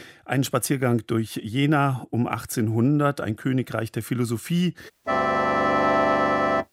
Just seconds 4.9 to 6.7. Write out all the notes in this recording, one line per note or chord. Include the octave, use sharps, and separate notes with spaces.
D2 G2 C4 D5 E5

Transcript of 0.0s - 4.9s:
Ein Spaziergang durch Jena um 1800, ein Königreich der Philosophie.